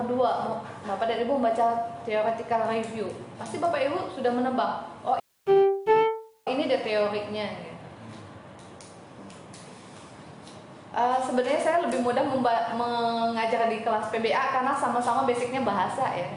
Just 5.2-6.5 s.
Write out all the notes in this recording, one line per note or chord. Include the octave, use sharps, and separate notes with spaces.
G4
A4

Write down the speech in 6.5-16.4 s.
ini dia teorinya. gitu. Eh, sebenarnya saya lebih mudah mengajar di kelas PBA karena sama-sama basicnya bahasa ya.